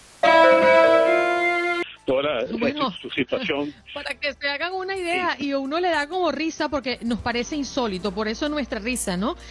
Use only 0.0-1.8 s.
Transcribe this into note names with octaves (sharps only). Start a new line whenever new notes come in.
E4 D5 F5
C5 E5
E4 C5
A#4 D5
F4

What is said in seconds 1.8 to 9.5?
toda su, situación. Para que se hagan una idea y uno le da como risa porque nos parece insólito, por eso nuestra risa, ¿no?